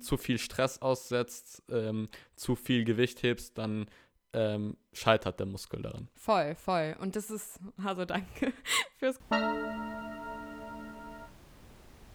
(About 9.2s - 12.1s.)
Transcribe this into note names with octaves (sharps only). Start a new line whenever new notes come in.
A3 D4 E5 A#5 F6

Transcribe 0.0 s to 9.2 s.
zu viel Stress aussetzt, ähm, zu viel Gewicht hebst, dann ähm, scheitert der Muskel daran. Voll, voll. Und das ist, also danke fürs